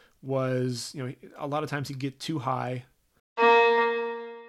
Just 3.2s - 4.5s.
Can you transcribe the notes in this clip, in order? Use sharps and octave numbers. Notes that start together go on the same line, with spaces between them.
A#3